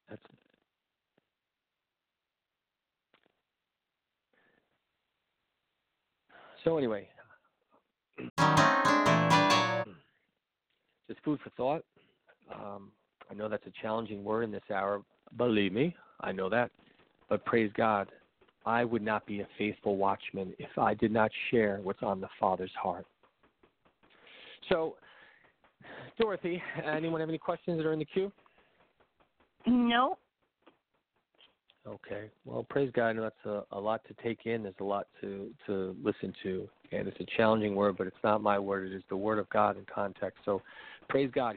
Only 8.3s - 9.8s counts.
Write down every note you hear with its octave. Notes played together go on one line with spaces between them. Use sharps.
D#3 F#3 G3 C#4
A3 C4 C#4 D#4
G#3 D4
A#2 E3 A3 E4
G3 D4 B4 D5
A#2 F#3 C#5 D5 F#5 A5